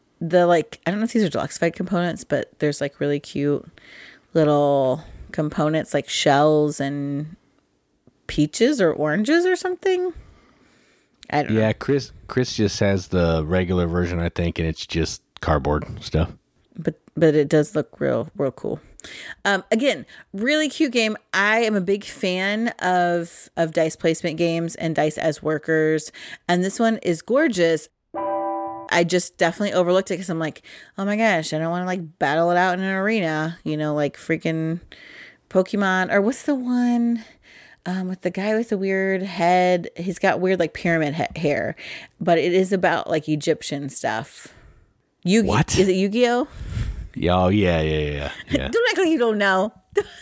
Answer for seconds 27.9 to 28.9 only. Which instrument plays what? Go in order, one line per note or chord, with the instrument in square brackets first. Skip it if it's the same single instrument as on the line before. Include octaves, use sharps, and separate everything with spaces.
[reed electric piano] E4 D5 G5 B5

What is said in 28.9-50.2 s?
I just definitely overlooked it because I'm like, oh my gosh, I don't want to like battle it out in an arena, you know, like freaking Pokemon or what's the one um, with the guy with the weird head? He's got weird like pyramid he- hair, but it is about like Egyptian stuff. Yu What? is it Yu-Gi-Oh? Yeah, Oh yeah, yeah, yeah, yeah. Don't act like you don't know.